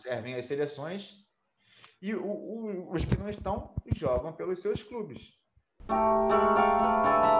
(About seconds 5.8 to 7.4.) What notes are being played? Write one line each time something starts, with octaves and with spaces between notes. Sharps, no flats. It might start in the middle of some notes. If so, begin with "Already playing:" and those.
A3 G4 A#4
G#3 A3 A#4
D5 F5 G5 C#6
A3 B4
D3 A3 A4 G#5
E5 A#5 B5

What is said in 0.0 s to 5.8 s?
servem às seleções e o, o, os que não estão jogam pelos seus clubes.